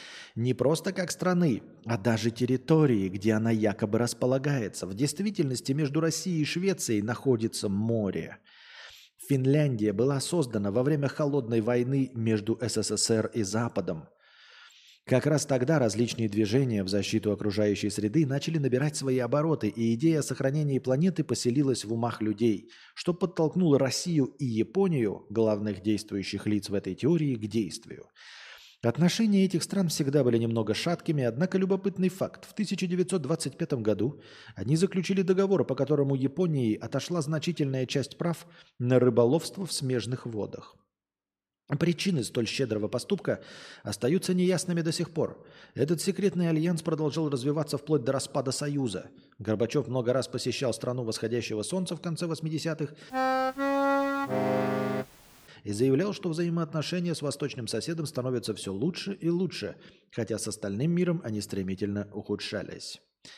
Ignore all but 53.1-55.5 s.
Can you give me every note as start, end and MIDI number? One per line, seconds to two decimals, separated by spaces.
53.11 53.49 60
53.58 54.24 61
54.26 55.01 44
54.26 55.01 48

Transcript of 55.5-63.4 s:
и заявлял, что взаимоотношения с восточным соседом становятся все лучше и лучше, хотя с остальным миром они стремительно ухудшались.